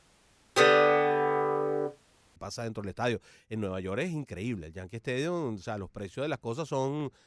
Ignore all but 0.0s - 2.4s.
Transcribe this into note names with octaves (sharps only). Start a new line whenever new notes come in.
D3 B3 G4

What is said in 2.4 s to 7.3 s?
pasa dentro del estadio. En Nueva York es increíble. El Yankee Stadium, o sea, los precios de las cosas son